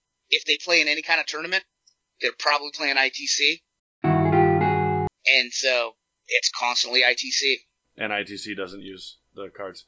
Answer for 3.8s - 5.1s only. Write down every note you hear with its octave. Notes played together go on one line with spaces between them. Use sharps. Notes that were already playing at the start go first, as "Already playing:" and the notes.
G2 D#3 E4 F#4
G#4
F4 G4
F#4 G#4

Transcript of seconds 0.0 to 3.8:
if they play in any kind of tournament, they're probably playing ITC,